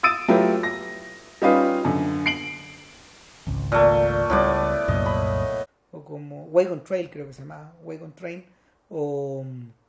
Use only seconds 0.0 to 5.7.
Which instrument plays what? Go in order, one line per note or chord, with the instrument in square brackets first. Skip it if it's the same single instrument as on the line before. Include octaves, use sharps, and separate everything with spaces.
[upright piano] D#6 E6 A6 D7 D#7
F#3 A3 E4 F4 G4 B4
A#6
G3 C#4 D#4 F4 B4 F5
F#2 D3
C7 D7 F#7
[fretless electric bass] G#1 C#2
[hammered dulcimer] A#2 A3
[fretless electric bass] C#2 G3 [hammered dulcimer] A2 B3 D5
[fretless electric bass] C2 F#2 A#2 [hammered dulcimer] D#5
[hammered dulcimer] B5